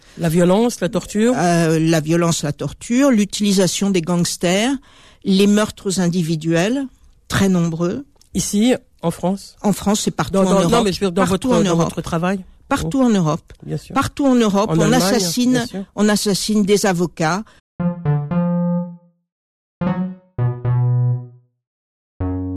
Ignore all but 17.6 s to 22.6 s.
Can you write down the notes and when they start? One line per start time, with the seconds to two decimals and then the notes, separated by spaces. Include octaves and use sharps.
17.80 F3
18.05 D3
18.31 F3
19.81 F3
19.87 F#3
20.38 B2
20.65 B2
22.20 F#2